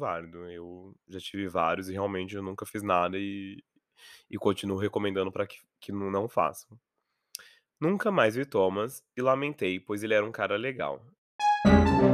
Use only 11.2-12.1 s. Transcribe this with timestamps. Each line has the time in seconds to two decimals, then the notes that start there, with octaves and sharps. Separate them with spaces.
11.39 G#5
11.65 G1 E2 G3 G#3 C#4 B6
11.85 C2 A5
11.98 C3 G3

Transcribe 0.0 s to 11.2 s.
válido. Eu já tive vários e realmente eu nunca fiz nada e e continuo recomendando para que que não façam. Nunca mais vi Thomas e lamentei, pois ele era um cara legal.